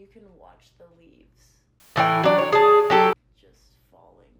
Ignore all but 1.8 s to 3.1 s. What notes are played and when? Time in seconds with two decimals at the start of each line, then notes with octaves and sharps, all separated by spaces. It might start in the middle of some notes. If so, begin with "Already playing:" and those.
1.96 A2 E3 G#4 G5
2.23 F#3 D4
2.38 C#5
2.52 G#4 A5
2.90 F#3 G4 A4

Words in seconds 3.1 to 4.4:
just falling